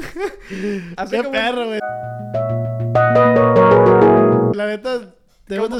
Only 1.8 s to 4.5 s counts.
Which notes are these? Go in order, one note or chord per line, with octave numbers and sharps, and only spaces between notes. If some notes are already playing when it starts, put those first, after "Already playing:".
Already playing: G#3 D#5 F#5
A#2
A#2
G#3
A#2 C#5 E5
A#2
A#2
A#2
A#2 D#5 F#5
A#3
B4 D#5
A#3
A#4 C#5
A#2
F#3 A#4 C#5
A#2 G#4 B4
F#3 F#4 A#4
A#3 E4 G#4
G#3
B2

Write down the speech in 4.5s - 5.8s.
La neta, te ¿Cómo?